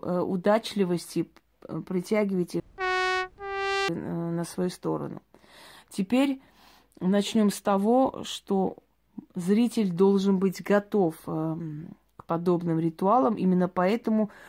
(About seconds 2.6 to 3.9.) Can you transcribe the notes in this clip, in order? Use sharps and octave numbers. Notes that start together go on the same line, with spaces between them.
F#4
G4